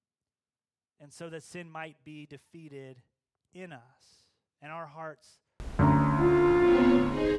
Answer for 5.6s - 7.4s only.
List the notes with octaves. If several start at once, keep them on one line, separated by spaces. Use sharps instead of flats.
D2 C#4 A#5
F4
B3 C4 C#5
D#4 G#4 C5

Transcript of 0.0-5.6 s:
and so that sin might be defeated in us and our hearts